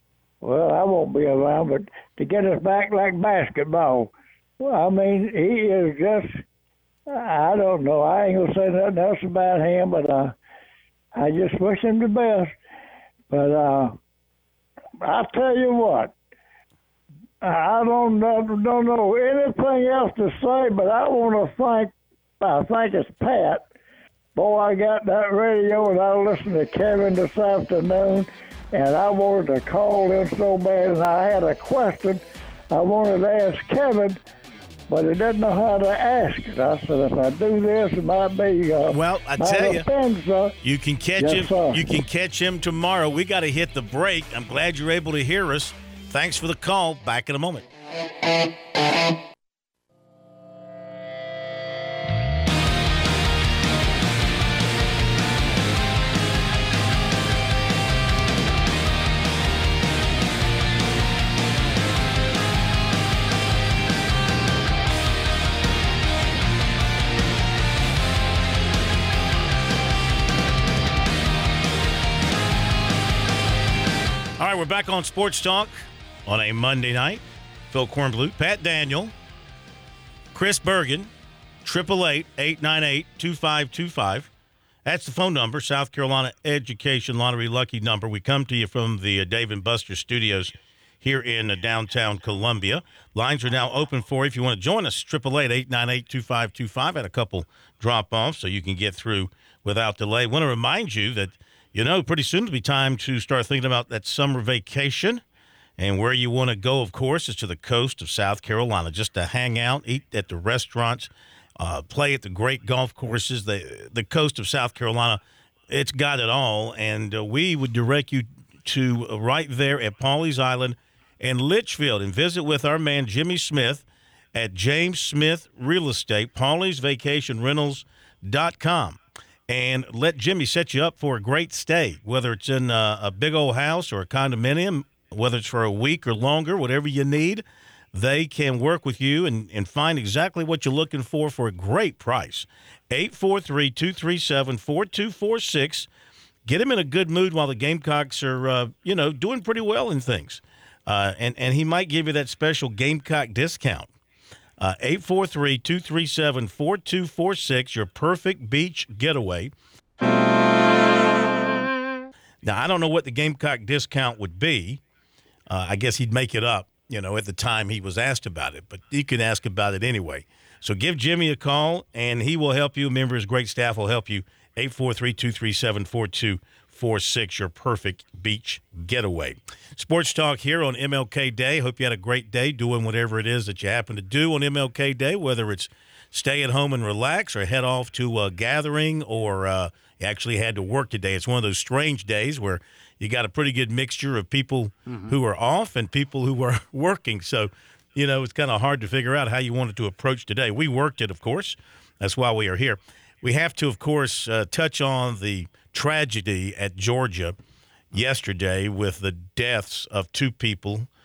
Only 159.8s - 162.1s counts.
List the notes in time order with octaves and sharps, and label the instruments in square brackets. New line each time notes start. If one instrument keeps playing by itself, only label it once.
[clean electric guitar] B2 G3 [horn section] A3 D#4 [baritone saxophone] C4 [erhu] F4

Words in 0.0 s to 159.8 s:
Well, I won't be around, but to get us back like basketball. Well, I mean, he is just. I don't know. I ain't gonna say nothing else about him, but uh, I just wish him the best. But uh, I tell you what, I don't know, don't know anything else to say, but I want to thank. I think it's Pat. Boy, I got that radio and I listened to Kevin this afternoon, and I wanted to call him so bad, and I had a question I wanted to ask Kevin but he doesn't know how to ask it. I said, if I do this, it might be. Uh, well, I tell you, you can catch yes, him. Sir. You can catch him tomorrow. We got to hit the break. I'm glad you're able to hear us. Thanks for the call. Back in a moment. We're back on Sports Talk. on a Monday night. Phil Kornblut, Pat Daniel, Chris Bergen, 888 898 2525. That's the phone number, South Carolina Education Lottery Lucky number. We come to you from the uh, Dave and Buster studios here in uh, downtown Columbia. Lines are now open for if you want to join us. 888 898 2525. Had a couple drop offs so you can get through without delay. want to remind you that, you know, pretty soon it'll be time to start thinking about that summer vacation. And where you want to go, of course, is to the coast of South Carolina just to hang out, eat at the restaurants, uh, play at the great golf courses. The, the coast of South Carolina, it's got it all. And uh, we would direct you to uh, right there at Pawleys Island and Litchfield and visit with our man Jimmy Smith at James Smith Real Estate, PawleysVacationRentals.com. And let Jimmy set you up for a great stay, whether it's in a, a big old house or a condominium whether it's for a week or longer, whatever you need, they can work with you and, and find exactly what you're looking for for a great price. 843 237 4246. Get him in a good mood while the Gamecocks are, uh, you know, doing pretty well in things. Uh, and, and he might give you that special Gamecock discount. Uh, 843 237 4246, your perfect beach getaway.